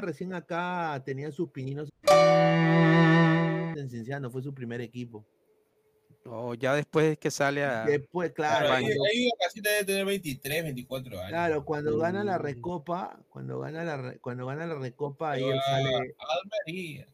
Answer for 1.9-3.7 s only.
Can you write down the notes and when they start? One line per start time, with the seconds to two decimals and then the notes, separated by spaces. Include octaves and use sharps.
2.07 E3 F#4 D5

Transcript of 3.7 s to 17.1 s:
en Cienciano, fue su primer equipo. ya después es que sale a. Después, Claro, claro, ahí, cuando, ahí casi debe tener 23, 24 años. claro, cuando gana la Mm. recopa, cuando gana la re- cuando gana la recopa, ahí él a- sale, a Almería.